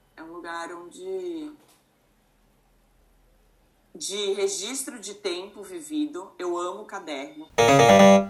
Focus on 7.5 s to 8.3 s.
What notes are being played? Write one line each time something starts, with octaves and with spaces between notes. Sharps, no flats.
A#2 A#3
C#3 C#4
A#2 A#3
G2 G3
G2 G3